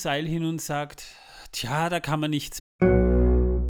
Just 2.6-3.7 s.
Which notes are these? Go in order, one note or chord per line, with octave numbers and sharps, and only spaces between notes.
B1 F#3